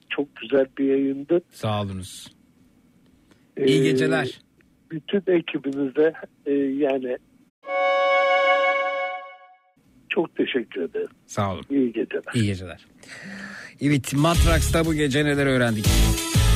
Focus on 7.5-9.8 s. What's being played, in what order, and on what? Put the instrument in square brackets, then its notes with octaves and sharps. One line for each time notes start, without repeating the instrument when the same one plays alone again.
[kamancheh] C#5 F#5